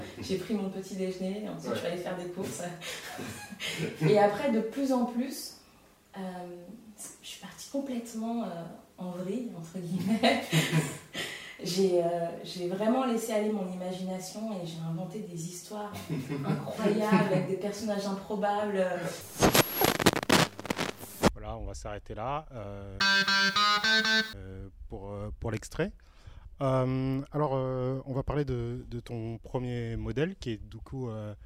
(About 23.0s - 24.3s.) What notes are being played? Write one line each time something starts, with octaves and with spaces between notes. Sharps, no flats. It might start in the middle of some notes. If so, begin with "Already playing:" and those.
G3
G3
G#3
A3
A3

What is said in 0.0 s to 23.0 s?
j'ai pris mon petit déjeuner, ensuite je suis allée faire des courses. Et après de plus en plus, euh, je suis partie complètement euh, en vrille, entre guillemets. j'ai vraiment laissé aller mon imagination et j'ai inventé des histoires incroyables avec des personnages improbables on va s'arrêter là